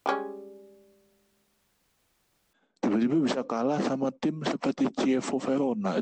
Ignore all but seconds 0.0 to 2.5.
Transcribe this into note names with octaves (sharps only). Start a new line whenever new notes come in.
G3 G#3 C#4